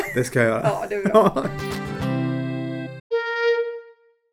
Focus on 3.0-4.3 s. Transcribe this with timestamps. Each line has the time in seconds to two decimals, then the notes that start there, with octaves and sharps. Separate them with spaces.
3.11 A#4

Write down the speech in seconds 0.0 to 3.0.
Det ska jag göra. Ja, det är bra.